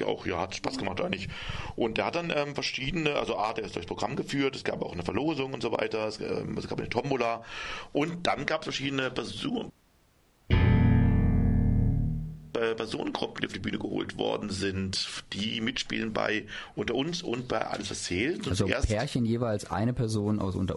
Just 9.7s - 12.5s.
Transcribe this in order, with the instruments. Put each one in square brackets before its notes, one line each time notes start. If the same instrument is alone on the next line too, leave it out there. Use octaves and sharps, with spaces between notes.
[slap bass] D#1 F2 A#2